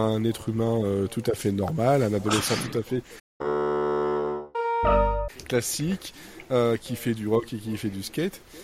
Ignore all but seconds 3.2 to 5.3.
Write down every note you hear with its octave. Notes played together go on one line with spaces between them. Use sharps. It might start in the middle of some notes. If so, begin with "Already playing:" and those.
D2
A#4
G1 D5 D#6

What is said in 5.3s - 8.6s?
classique, euh, qui fait du rock et qui fait du skate.